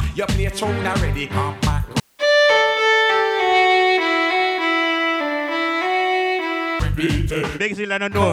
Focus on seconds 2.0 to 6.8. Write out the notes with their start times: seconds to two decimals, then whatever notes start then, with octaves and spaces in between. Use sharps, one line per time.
2.20 D5
2.49 A4
2.79 A4
3.09 G4
3.39 F#4
3.99 E4
4.30 F#4
4.59 E4
5.20 D4
5.50 E4
5.81 F#4
6.40 E4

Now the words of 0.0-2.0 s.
You play tune already, come back